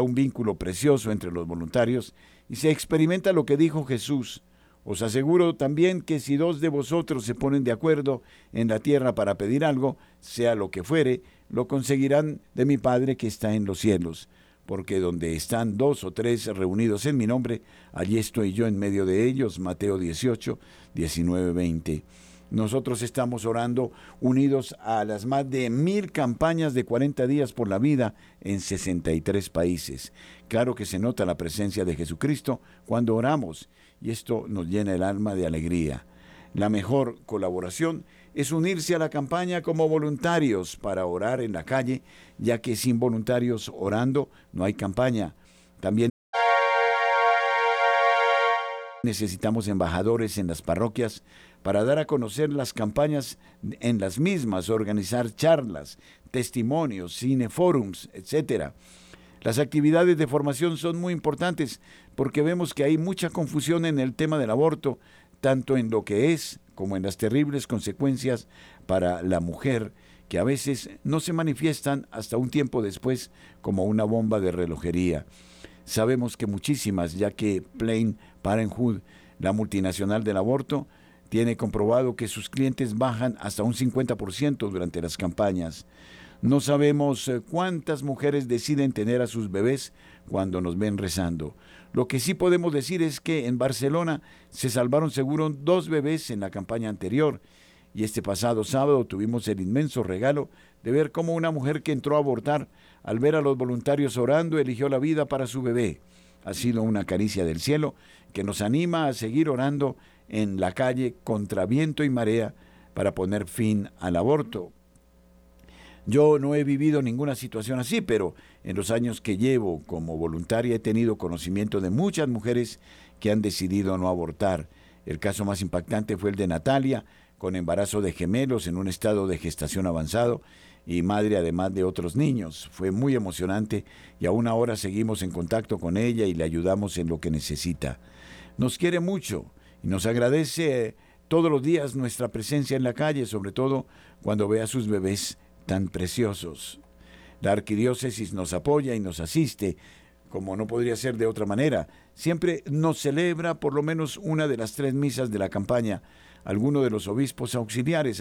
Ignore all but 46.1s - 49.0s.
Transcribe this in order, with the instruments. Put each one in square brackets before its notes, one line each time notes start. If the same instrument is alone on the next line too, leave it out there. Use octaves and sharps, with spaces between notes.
[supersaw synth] A#4 C#5 F5 G5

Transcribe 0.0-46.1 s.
un vínculo precioso entre los voluntarios y se experimenta lo que dijo Jesús. Os aseguro también que si dos de vosotros se ponen de acuerdo en la tierra para pedir algo, sea lo que fuere, lo conseguirán de mi Padre que está en los cielos. Porque donde están dos o tres reunidos en mi nombre, allí estoy yo en medio de ellos. Mateo 18, 19, 20. Nosotros estamos orando unidos a las más de mil campañas de 40 días por la vida en 63 países. Claro que se nota la presencia de Jesucristo cuando oramos y esto nos llena el alma de alegría. La mejor colaboración es unirse a la campaña como voluntarios para orar en la calle, ya que sin voluntarios orando no hay campaña. También